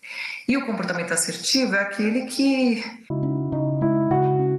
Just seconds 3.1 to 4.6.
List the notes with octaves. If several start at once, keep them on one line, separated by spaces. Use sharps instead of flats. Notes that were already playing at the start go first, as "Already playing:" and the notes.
Already playing: C#3 G#3 D#4 E4 F#4
C#4 D#4
C#3 D#4
G#3 E4
C#3 F#4
C#4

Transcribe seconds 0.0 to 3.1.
E o comportamento assertivo é aquele que